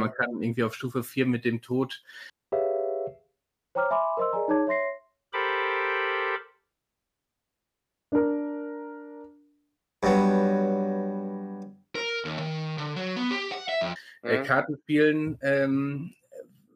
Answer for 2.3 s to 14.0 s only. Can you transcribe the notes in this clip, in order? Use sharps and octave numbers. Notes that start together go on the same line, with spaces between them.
G4 G#4 B4 C#5 E5 F5
C5 C#5 G5 A#5 D6 F6
E5 G#5 B5 C6 D6
A#4 C5 D#5 C6 E6
G#4 A#4 D5 D#5 G#5 A#5
D#4 G#4 C#5 A5 D6 G#6
C#5 E5 C6 A#6 C7
G4 A4 A#4 C5 B5 D6
D4 A#4
G2 F#3 B3
A#4
D#2
D#3
D3
F#3
B3
G4
F#5
E5
F2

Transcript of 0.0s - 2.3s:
man kann irgendwie auf Stufe 4 mit dem Tod